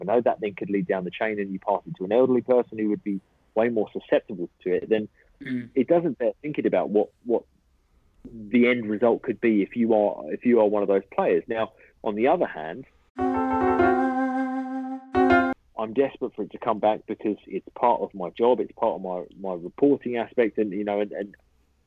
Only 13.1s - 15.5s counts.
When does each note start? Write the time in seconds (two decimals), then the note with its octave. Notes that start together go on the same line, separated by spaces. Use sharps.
13.17 C4 F#4
13.34 A4
13.50 A4
13.61 F#4
13.67 A4
13.79 F4
13.83 F#4
15.14 C4 F#4
15.30 F4